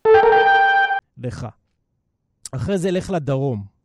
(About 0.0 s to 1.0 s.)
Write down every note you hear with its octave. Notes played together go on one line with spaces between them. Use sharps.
A4
G5
A#4
G5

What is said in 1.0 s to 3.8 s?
לך. אחרי זה לך לדרום,